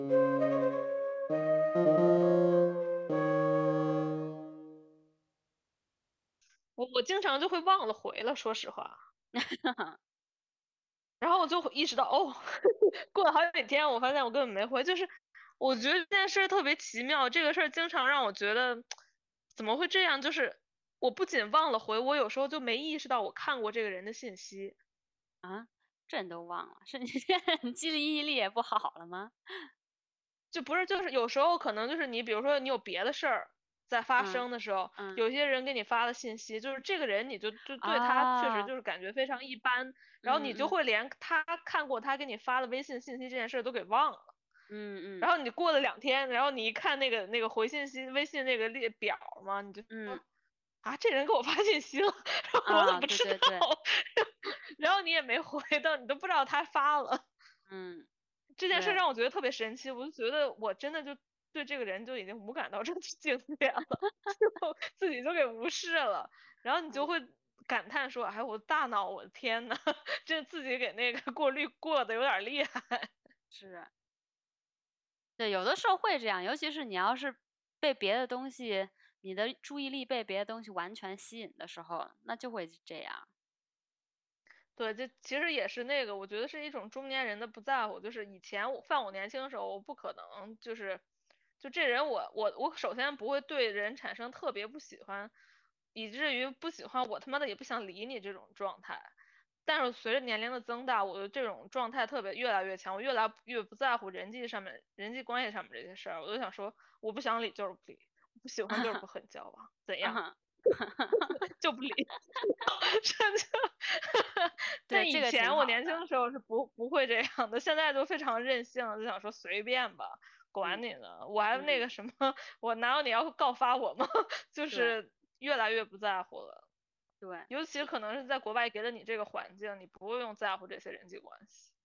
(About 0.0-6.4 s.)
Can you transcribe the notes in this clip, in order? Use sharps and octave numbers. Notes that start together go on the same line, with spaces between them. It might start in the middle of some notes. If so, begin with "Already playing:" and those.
Already playing: C#3
C5
D#5
C#5
C5
C#5
D#3 D#5
F3
D#3
F3
D#5
C#5
C#5
C5
C5
D#3 C#5